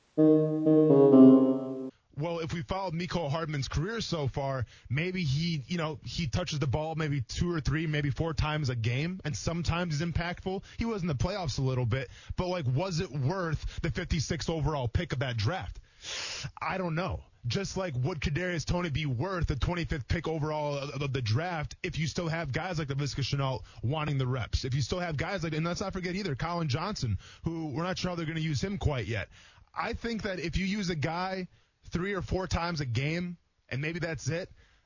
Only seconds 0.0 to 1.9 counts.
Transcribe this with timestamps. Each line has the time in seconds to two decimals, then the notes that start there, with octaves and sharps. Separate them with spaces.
0.18 D#3
0.66 D#3
0.89 C#3
1.12 C3